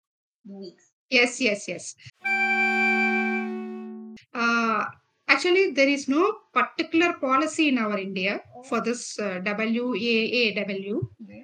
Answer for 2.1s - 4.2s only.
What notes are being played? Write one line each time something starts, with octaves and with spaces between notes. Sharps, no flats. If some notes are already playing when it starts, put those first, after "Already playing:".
A3 F#4 G5 D7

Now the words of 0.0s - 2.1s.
weeks. Yes, yes, yes.